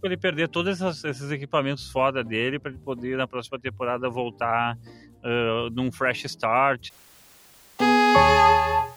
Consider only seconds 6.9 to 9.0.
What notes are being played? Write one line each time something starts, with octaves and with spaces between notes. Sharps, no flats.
B3 G#4
D#2 C#5 A5 C#6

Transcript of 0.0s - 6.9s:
pra ele perder todos essas- esses equipamentos foda dele pra ele poder na próxima temporada voltar ah, num fresh start